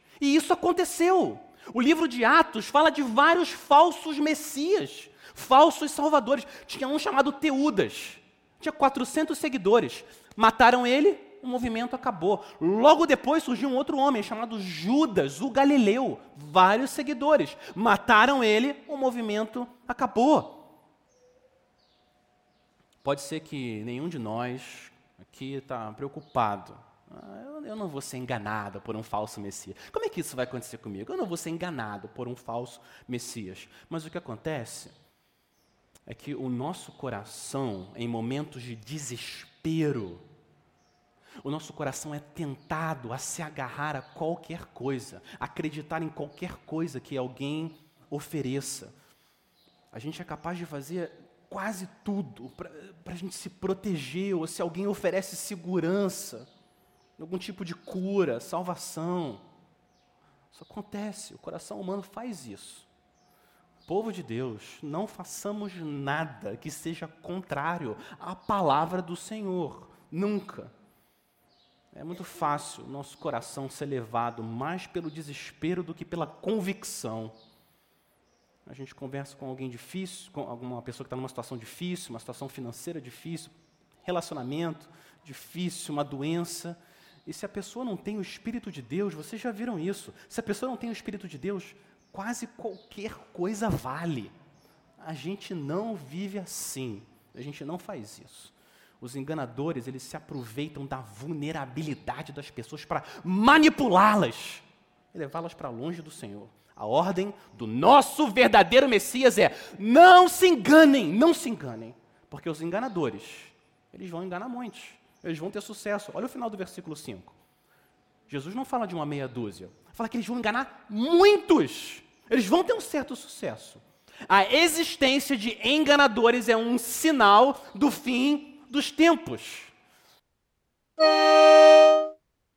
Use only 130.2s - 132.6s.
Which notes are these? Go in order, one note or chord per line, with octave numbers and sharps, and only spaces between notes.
D#4 G4 D#5